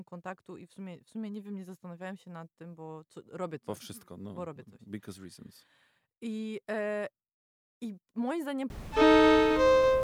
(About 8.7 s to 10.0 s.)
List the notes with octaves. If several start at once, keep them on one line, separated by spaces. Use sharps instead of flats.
D#4 A4
C5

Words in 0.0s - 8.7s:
kontaktu i w sumie, w sumie nie wiem, nie zastanawiałem się nad tym, bo co, robię Bo coś. wszystko, no. Bo robię coś. Because reasons. I, e, I moim zdaniem